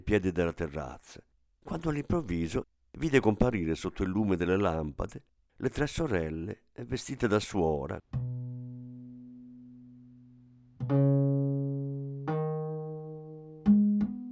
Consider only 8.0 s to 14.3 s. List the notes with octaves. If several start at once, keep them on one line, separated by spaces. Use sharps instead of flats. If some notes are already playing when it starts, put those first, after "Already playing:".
B2
B2
C#3
D#3
G#3
B3